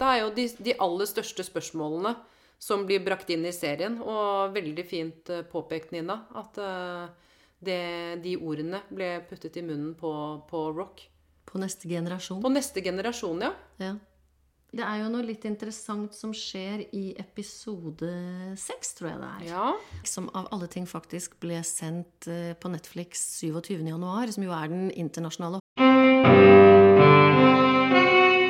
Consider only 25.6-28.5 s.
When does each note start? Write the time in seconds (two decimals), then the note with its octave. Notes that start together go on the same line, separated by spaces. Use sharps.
25.77 C4
26.22 G2
26.96 D3
27.35 C4
27.93 F#4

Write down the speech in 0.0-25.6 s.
er jo de, de aller største spørsmålene som blir brakt inn i serien, og veldig fint eh, påpekt, Nina, at eh, det, de ordene ble puttet i munnen på, på Rock. På neste generasjon? På neste generasjon, ja. Ja. Det er jo noe litt interessant som skjer i episode seks, tror jeg det er. Ja. Som av alle ting faktisk ble sendt eh, på Netflix 27. januar, som jo er den internasjonale